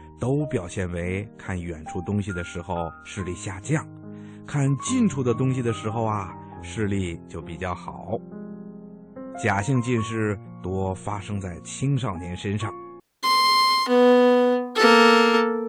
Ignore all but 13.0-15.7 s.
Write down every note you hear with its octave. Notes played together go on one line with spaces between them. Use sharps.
C6
B3
A#3 A4